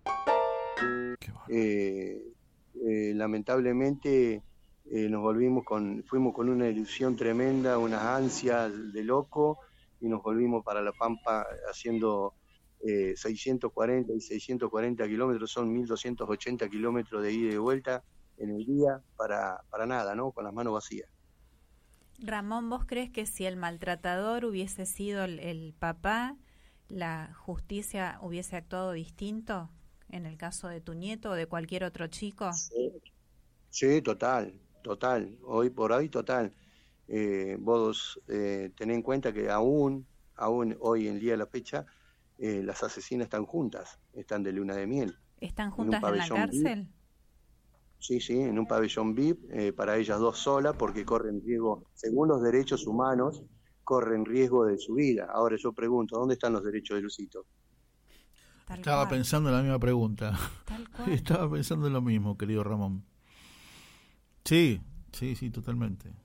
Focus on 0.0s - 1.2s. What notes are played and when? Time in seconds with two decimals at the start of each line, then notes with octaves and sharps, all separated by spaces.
0.06 G5 C#6
0.27 A#4 C5 D5 E5 A5 A#5
0.77 B2 E6 G#6 A#6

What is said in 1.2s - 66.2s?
Eh, eh, lamentablemente eh, nos volvimos con, fuimos con una ilusión tremenda, unas ansias de loco y nos volvimos para La Pampa haciendo eh, 640 y 640 kilómetros, son 1280 kilómetros de ida y vuelta en el día para, para nada, ¿no? Con las manos vacías. Ramón, ¿vos crees que si el maltratador hubiese sido el, el papá, la justicia hubiese actuado distinto en el caso de tu nieto o de cualquier otro chico? Sí, total, total, hoy por hoy total. Eh, vos eh, tenés en cuenta que aún, aún hoy en día de la fecha, eh, las asesinas están juntas, están de luna de miel. ¿Están un juntas en la cárcel? Sí, sí, en un pabellón VIP, eh, para ellas dos solas, porque corren riesgo, según los derechos humanos, corren riesgo de su vida. Ahora yo pregunto, ¿dónde están los derechos de Lucito? Estaba pensando en la misma pregunta. Tal cual. Estaba pensando en lo mismo, querido Ramón. Sí, sí, sí, totalmente,